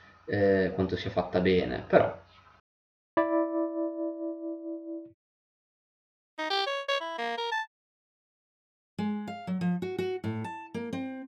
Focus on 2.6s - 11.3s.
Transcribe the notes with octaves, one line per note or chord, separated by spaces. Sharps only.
E4 D5
D#4
G4
C#5
C#5
E4
A#3
A#4
A5
G#3
F5
F#3
F3
F#4
F#4
A2
A5
A#3
C4